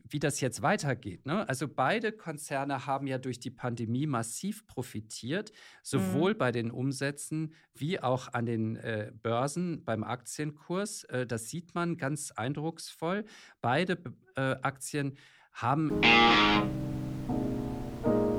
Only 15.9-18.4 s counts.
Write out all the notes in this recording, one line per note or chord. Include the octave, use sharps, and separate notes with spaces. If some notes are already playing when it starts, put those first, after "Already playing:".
Already playing: F2 D#3 G#3
A#2
G#2
C2 C3 D#3 G3
C2 A#2 G#3 D#4
A#2 G#3 D#4 A#4